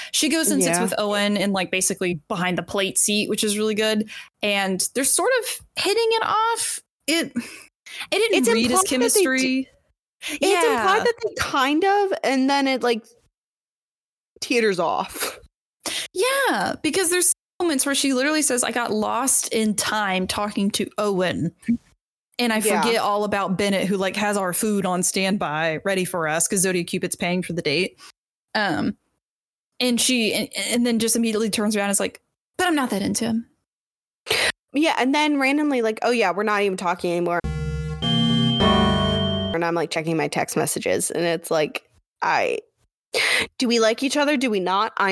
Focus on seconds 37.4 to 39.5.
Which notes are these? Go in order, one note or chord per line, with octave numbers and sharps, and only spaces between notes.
C#2 D#3
C3 E3 A#3 G7
C3
C2 F#2 D3 G3 A3 F#4 D#5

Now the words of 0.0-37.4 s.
She goes and sits with owen in like basically behind the plate seat which is really good. And they're sort of hitting it off. It it didn't It's read implied that they chemistry. It's implied that they kind of, and then it like teeters off. yeah because there's moments where she literally says i got lost in time talking to owen and i Yeah. forget all about bennett who like has our food on standby ready for us because zodiac cupid's paying for the date um and she and, and then just immediately turns around and is like but i'm not that into him Yeah, and then randomly, like, oh yeah, we're not even talking anymore,